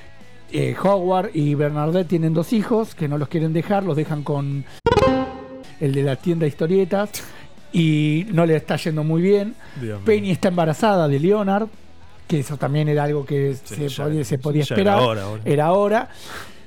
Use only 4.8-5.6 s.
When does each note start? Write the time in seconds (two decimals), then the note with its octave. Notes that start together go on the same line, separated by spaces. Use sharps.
4.87 A#4
4.92 B4
4.97 G#4
5.02 C5
5.07 C4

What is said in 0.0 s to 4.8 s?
Eh, Howard y Bernadette tienen dos hijos que no los quieren dejar, los dejan con